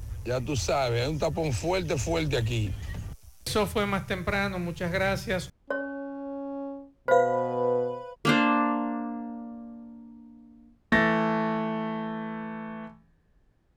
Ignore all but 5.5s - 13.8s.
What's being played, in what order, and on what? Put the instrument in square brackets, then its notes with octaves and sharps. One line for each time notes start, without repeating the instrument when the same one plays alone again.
[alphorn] C#4 [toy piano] C#5
[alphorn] B2 [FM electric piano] B4 B5 [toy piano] C5 F5
[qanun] A#3 D4 C5
[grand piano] E3 A3 A6 A#6